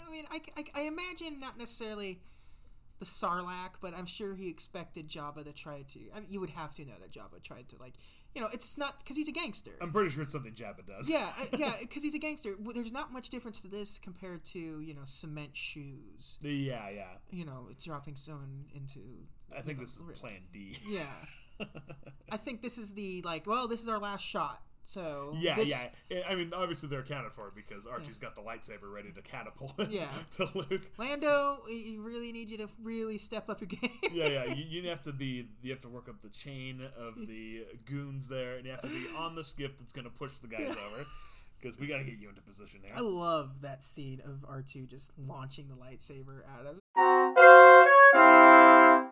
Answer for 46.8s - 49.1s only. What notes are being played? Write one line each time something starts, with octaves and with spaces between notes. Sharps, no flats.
C4 F#4 A#5
F#4 C5 F5
C#5
C4 E4 G4 F5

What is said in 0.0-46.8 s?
I mean, I, I, I imagine not necessarily the Sarlacc, but I'm sure he expected Jabba to try to. I mean, you would have to know that Jabba tried to like, you know, it's not because he's a gangster. I'm pretty sure it's something Jabba does. yeah, uh, yeah, because he's a gangster. There's not much difference to this compared to you know cement shoes. Yeah, yeah. You know, dropping someone into. I think know, this is Plan D. Yeah, I think this is the like. Well, this is our last shot. So Yeah, this- yeah. I mean, obviously they're accounted for because R2's got the lightsaber ready to catapult Yeah. to Luke. Lando, we really need you to really step up your game. Yeah, yeah. You, you have to be. You have to work up the chain of the goons there, and you have to be on the skiff that's going to push the guys over. Because we got to get you into position there. I love that scene of R2 just launching the lightsaber at him.